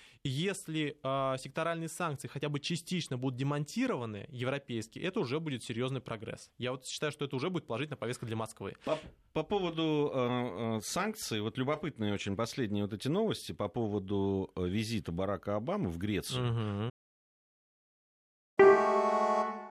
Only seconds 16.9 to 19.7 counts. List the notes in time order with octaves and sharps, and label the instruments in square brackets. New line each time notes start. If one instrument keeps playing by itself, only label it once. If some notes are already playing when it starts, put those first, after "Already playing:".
[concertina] G#3 A3 F#4 [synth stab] G4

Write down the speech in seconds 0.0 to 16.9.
И если э, секторальные санкции хотя бы частично будут демонтированы европейские, это уже будет серьезный прогресс. Я вот считаю, что это уже будет положительная повестка для Москвы. По, по поводу э, санкций, вот любопытные очень последние вот эти новости по поводу э, визита Барака Обамы в Грецию.